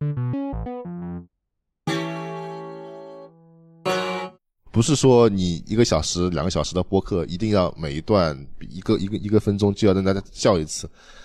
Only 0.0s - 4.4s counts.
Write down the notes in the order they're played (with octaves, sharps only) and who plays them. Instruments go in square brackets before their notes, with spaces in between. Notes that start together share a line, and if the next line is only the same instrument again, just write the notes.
[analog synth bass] D3
B2
C#4
A1
B3
F2
F2
[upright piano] E3 [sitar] A3 C#4 G4
[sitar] G#2 F3 A#4 [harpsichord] F#3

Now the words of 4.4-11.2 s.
不是说你一个小时、两个小时的播客，一定要每一段一个一个一个分钟就要让大家笑一次，